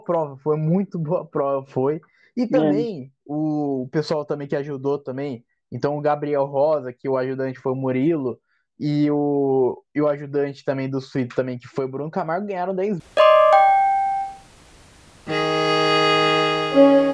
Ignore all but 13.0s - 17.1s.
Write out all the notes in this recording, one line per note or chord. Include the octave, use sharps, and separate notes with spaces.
D5 D#5 C6 D6
G5
D#3 G#4
C#4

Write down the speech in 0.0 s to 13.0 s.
prova, foi muito boa prova, foi. E também o pessoal também que ajudou também. Então o Gabriel Rosa, que o ajudante foi o Murilo, e o, e o ajudante também do Suíte também, que foi o Bruno Camargo, ganharam 10